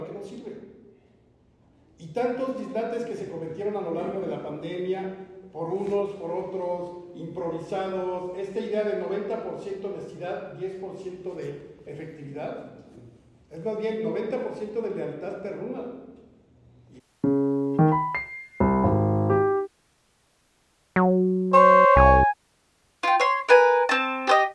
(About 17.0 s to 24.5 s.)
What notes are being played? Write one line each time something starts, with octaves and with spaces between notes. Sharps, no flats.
C#3
D#3
B5
C7
C2
G#1
G4
F#3
C5 C#5
C2 G#5
F4 G5
C#5 C6
A#4 B4 G#5
C4 A5
G4 C5 D#5